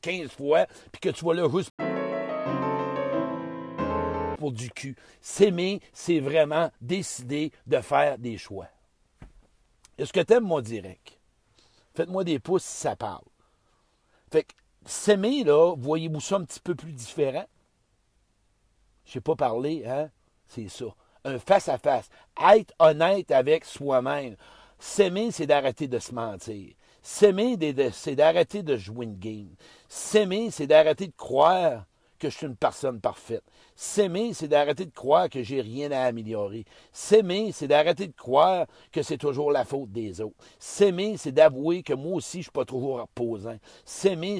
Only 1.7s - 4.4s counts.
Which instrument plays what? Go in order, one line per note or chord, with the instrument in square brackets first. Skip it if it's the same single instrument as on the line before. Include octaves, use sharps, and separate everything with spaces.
[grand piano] D#3 F#3 A3 C4 E5
C#5
E5
D#5
C#3 F#3 C4 D#4 C5
A4
C5
C#5
A2 E3 C4 E4 C5
E2 D#3 G#3 C#4 C5
A4
A4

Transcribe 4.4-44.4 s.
pour du cul. S'aimer, c'est vraiment décider de faire des choix. Est-ce que tu aimes mon direct? Faites-moi des pouces si ça parle. Fait que s'aimer, là, voyez-vous ça un petit peu plus différent? Je sais pas parler, hein? C'est ça. Un face-à-face. Être honnête avec soi-même. S'aimer, c'est d'arrêter de se mentir. S'aimer, c'est d'arrêter de jouer une game. S'aimer, c'est d'arrêter de croire que je suis une personne parfaite. S'aimer, c'est d'arrêter de croire que j'ai rien à améliorer. S'aimer, c'est d'arrêter de croire que c'est toujours la faute des autres. S'aimer, c'est d'avouer que moi aussi, je suis pas toujours reposant. S'aimer,